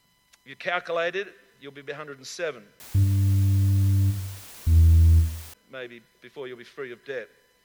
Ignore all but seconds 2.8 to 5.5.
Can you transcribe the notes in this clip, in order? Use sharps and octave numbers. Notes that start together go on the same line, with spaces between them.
G2
E2